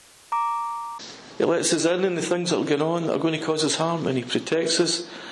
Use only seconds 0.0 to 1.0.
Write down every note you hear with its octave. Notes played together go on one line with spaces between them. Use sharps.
A#5 D6